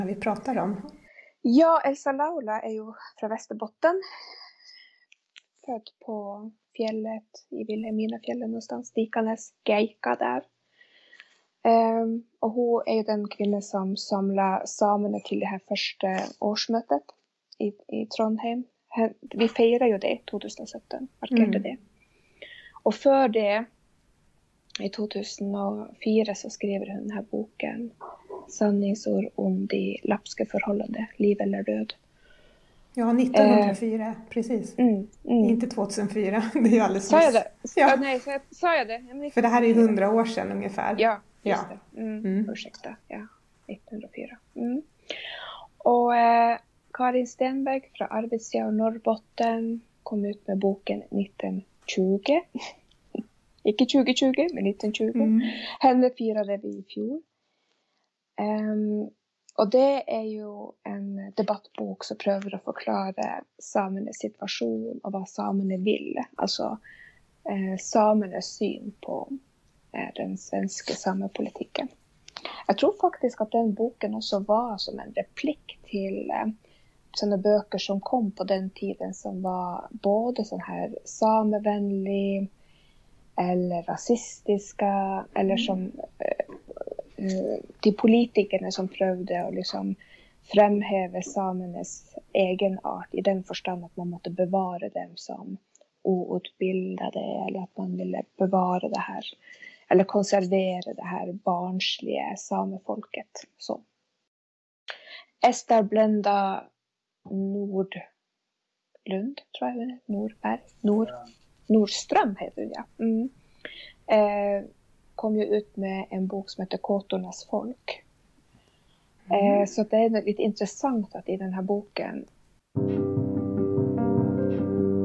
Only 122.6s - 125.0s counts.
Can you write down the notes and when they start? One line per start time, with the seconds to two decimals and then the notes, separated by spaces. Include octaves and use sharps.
122.76 G2 C3
122.96 G3
123.16 C3
123.37 G3
123.57 G3
123.77 C3
123.97 A#3
124.17 C3
124.38 C5
124.58 G3
124.78 G3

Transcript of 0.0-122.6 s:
vi pratar om? Ja, Elsa Laula är ju från Västerbotten. Född på fjället i Vilhelminafjället någonstans, Dikanes Geika där. Um, och hon är ju den kvinnan som samlade samerna till det här första årsmötet i, i Trondheim. Vi firar ju det 2017, markerade mm. det. Och för det, i 2004 så skriver hon den här boken Sanningsord om de lapska förhållanden, liv eller död. Ja, 1904, eh, precis. Mm, mm. Inte 2004, det är ju alldeles Sa jag det? Ja. nej, sa jag, sa jag det? För det här är ju 100 år sedan ungefär. Ja, just ja. det. Mm, mm. Ursäkta, ja. 1904. Mm. Och eh, Karin Stenberg från Arvidsjaur, Norrbotten kom ut med boken 1920. Inte 2020, men 1920. Mm. Henne firade vi i fjol. Um, och det är ju en debattbok som prövar att förklara samernas situation och vad samerna vill. Alltså eh, samernas syn på eh, den svenska samepolitiken. Jag tror faktiskt att den boken också var som en replik till eh, sådana böcker som kom på den tiden som var både sån här samevänlig eller rasistiska eller som eh, de politikerne som prøvde å liksom fremheve samenes egenart i den forstand at man måtte bevare dem som outbildade eller at man ville bevare det her eller konservere det her barnslige samefolket. Så. Ester Blenda Nordlund, tror jeg hun er. Nordberg? Nord, Nordstrøm heter hun, ja. Mm. Eh, kom ju ut med en bok som heter Kåtornas folk. Mm. Eh, så det är lite intressant att i den här boken